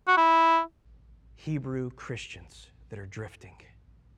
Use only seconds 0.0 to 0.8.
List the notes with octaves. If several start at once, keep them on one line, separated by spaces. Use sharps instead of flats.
F#4
E4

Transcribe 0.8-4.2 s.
Hebrew Christians that are drifting,